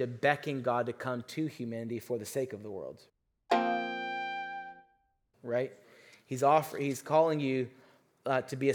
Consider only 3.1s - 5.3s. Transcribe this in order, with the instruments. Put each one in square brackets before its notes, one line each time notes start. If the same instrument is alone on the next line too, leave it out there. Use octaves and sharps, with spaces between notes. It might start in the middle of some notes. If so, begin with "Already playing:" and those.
[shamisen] F3 A#3 C4 [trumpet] G5